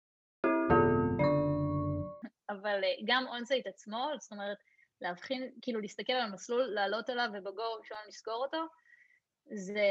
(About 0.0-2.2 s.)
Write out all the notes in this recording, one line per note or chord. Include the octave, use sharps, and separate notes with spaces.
C4 E4 G4
G#1 F#2 C3 B3 F4 A4
F#1 F#2 D3 D5 C#6